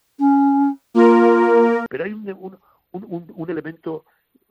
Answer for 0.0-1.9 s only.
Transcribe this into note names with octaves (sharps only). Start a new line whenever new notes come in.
C#4
A#3 F4 A#4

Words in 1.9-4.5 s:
Pero hay un, un elemento